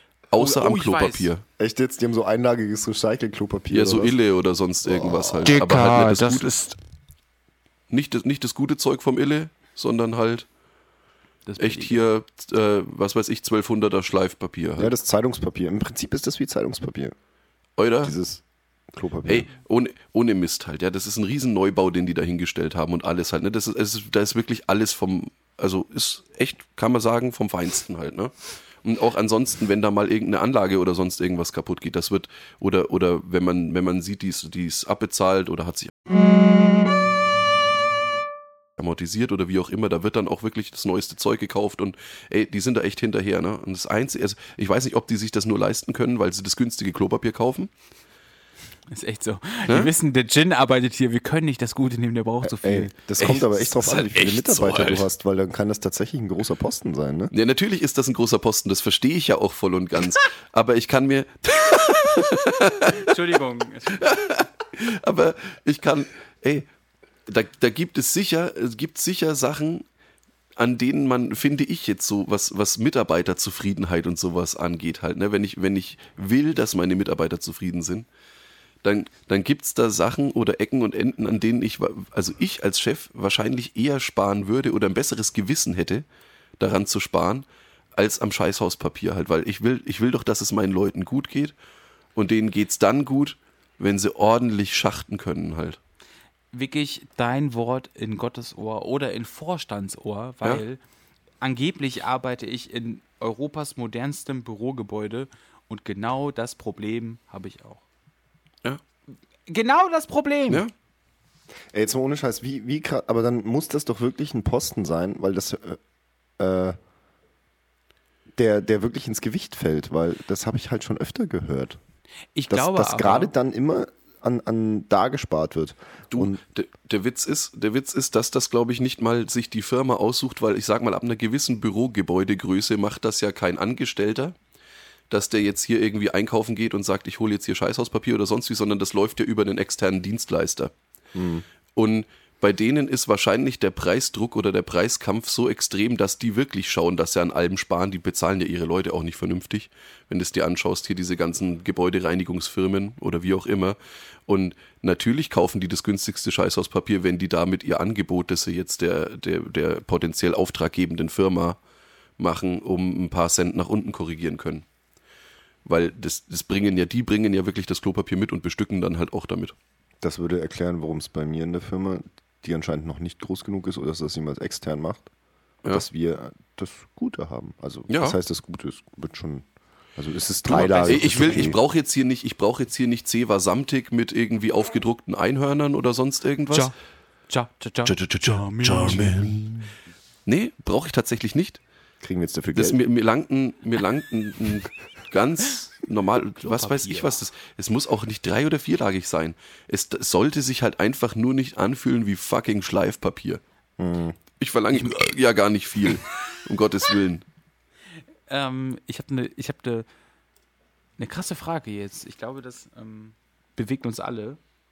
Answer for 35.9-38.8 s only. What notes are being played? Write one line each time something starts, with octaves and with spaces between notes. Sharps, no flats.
F#3 G#3
D5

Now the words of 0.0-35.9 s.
Außer Oh, oh, am Klopapier. Echt jetzt? Die haben so einlagiges Recycle-Klopapier. Ja, oder so was? Ille oder sonst irgendwas halt. Aber halt nicht das, gute, ist. nicht, das, nicht das gute Zeug vom Ille, sondern halt Das echt hier, äh, was weiß ich, 1200er Schleifpapier Ja, halt. das Zeitungspapier. Im Prinzip ist das wie Zeitungspapier. Oder? Dieses Klopapier. Ey, ohne, ohne Mist halt, ja. Das ist ein riesen Neubau, den die da hingestellt haben und alles halt, ne? Das ist, ist, da ist wirklich alles vom, also ist echt, kann man sagen, vom Feinsten halt, ne? Und auch ansonsten, wenn da mal irgendeine Anlage oder sonst irgendwas kaputt geht, das wird, oder, oder wenn man, wenn man sieht, die ist, die ist abbezahlt oder hat sich